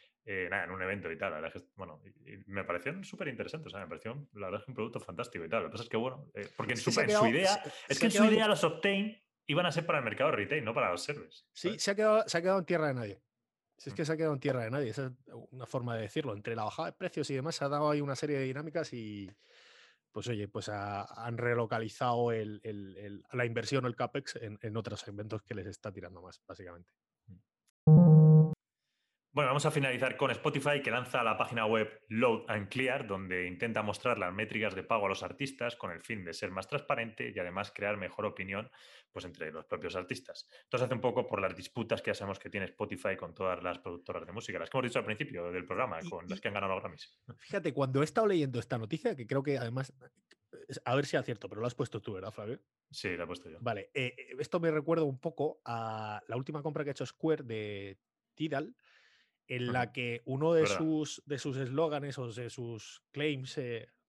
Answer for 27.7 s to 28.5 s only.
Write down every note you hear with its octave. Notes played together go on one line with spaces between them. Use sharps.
D#3
F3
D#3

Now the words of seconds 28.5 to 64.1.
Bueno, vamos a finalizar con Spotify, que lanza la página web Load and Clear, donde intenta mostrar las métricas de pago a los artistas con el fin de ser más transparente y además crear mejor opinión pues, entre los propios artistas. Esto se hace un poco por las disputas que ya sabemos que tiene Spotify con todas las productoras de música, las que hemos dicho al principio del programa, con las que han ganado los Grammys. Fíjate, cuando he estado leyendo esta noticia, que creo que además, a ver si es cierto, pero lo has puesto tú, ¿verdad, Flavio? Sí, lo he puesto yo. Vale, eh, eh, esto me recuerda un poco a la última compra que ha hecho Square de Tidal en la que uno de sus de sus eslóganes o de sus claims, eh,